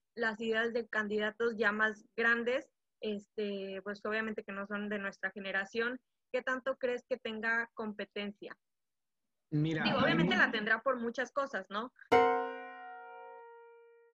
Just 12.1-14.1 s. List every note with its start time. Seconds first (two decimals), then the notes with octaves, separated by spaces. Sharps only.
12.12 C4 A#4 C5 F#5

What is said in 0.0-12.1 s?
las ideas de candidatos ya más grandes, este, pues obviamente que no son de nuestra generación? ¿Qué tanto crees que tenga competencia? Mira, obviamente la tendrá por muchas cosas, ¿no?